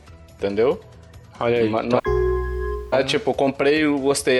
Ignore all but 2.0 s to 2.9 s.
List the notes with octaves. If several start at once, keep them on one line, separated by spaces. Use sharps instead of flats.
B1 F#4 G#4 C6 G#6